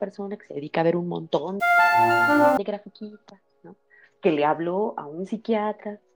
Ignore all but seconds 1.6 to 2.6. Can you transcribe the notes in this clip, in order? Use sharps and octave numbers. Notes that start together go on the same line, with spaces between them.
F5
A5
A#2
F6
D4
C4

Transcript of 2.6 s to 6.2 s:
de grafiquitas, ¿no? que le habló a un psiquiatra,